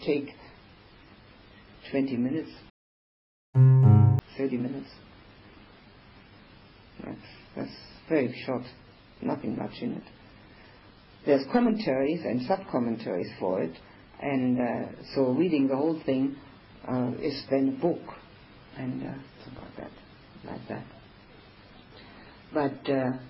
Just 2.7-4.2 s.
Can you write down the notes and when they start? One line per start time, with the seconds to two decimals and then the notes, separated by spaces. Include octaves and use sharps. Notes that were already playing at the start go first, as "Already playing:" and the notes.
3.55 C3
3.83 G#2